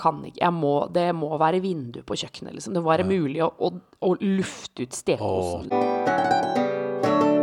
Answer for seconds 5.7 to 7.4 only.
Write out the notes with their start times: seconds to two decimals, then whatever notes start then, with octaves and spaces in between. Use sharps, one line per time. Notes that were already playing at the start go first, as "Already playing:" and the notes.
Already playing: A2 G3 B3 D4
5.81 G5
6.05 D3 F#3 C#4 E4 F#5
6.18 G5
6.24 F#5
6.31 G5
6.43 G5
6.55 C#3 G3 B3
7.03 D3 F#3 A3 D4 C#5
7.21 A4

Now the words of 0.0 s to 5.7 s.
kan ikke. Jeg må, det må være vindu på kjøkkenet, liksom. Det må være mulig å, å, å lufte ut stekeosten.